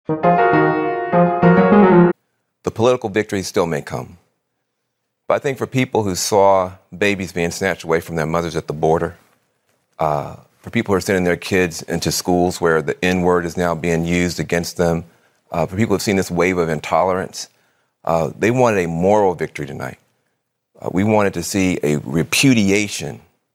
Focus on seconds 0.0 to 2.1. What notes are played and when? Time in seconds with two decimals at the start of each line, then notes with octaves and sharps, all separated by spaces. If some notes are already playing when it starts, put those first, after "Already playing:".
0.09 D#3
0.23 F3 F4 G#4
0.38 F#4 A#4
0.53 D#3 F#4 A#4
0.82 F4
1.12 F3 F4 G#4
1.42 F3 F#4 A#4
1.57 F#3 A#4 C#5
1.72 G#3
1.83 F#3
1.92 F3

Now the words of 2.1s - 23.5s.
The political victory still may come, but I think for people who saw babies being snatched away from their mothers at the border, uh, for people who are sending their kids into schools where the N word is now being used against them, uh, for people who've seen this wave of intolerance, uh, they wanted a moral victory tonight. Uh, we wanted to see a repudiation